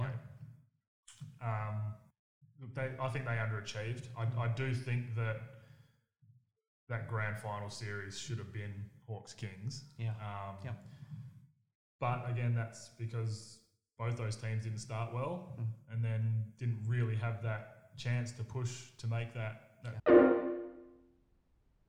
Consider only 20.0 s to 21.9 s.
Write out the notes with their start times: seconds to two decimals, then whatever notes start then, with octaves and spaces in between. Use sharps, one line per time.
20.06 C4 F4 A#4 D5